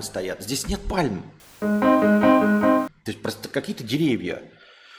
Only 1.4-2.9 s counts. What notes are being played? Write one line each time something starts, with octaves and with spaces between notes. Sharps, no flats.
G#3
C4 D#4
G#3
C4 D#4
G#3
C4 D#4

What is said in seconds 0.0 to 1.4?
стоят. Здесь нет пальм.